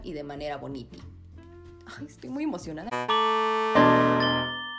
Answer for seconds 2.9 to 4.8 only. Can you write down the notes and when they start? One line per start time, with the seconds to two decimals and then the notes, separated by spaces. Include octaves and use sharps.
2.92 B2
3.09 A3 A#5 D6 F#7
3.75 E1 E2 D4 D#5 C6 G#6
4.20 A6 G7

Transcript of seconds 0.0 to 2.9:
y de manera bonita. Ay, estoy muy emocionada,